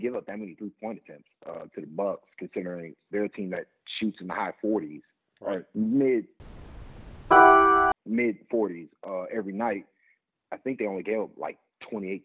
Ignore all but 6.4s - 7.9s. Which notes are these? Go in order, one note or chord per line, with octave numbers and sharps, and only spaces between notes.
E4 G4 F#5 D6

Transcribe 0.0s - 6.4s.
give up that many three point attempts uh, to the Bucks, considering they're a team that shoots in the high 40s Right. or mid